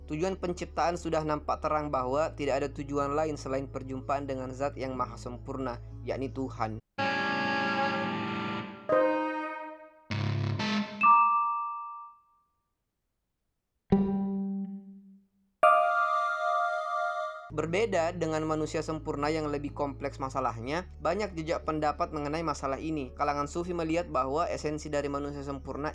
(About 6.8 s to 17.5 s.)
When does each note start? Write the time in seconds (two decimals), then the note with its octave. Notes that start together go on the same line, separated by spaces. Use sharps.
6.99 A2 G3 C#4
8.89 D#4 C5 D#5
10.11 C#2 G#2
10.59 G#3 A5
11.01 A#5 D6 E7
13.92 G3
15.63 D#5 F5 D6 D#6 F6